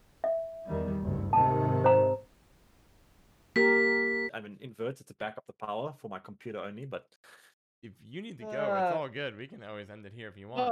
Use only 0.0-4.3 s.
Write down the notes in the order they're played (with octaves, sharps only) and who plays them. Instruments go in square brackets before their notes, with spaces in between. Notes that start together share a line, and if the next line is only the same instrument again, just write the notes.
[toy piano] E5
[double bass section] E2 D#3 G3
F#1 D2 G2
[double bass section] G#2 C3 D#3 [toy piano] A5
[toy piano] C5 A#5
[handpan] A#3 G4 A#4 [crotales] B6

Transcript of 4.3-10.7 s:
I've been inverted to back up the power for my computer only, but If you need to go, it's Uh, all good. We can always end it here if you want.